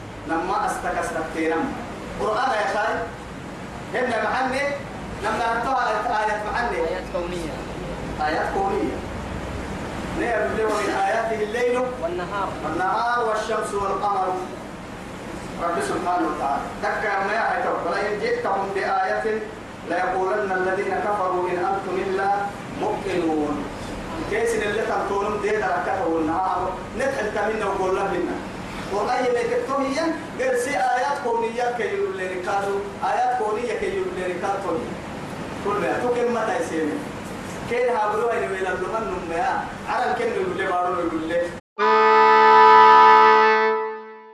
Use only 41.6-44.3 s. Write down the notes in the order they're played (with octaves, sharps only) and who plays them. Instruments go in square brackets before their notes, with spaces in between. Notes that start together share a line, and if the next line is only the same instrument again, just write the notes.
[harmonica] A3 D#6 [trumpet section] A4 B5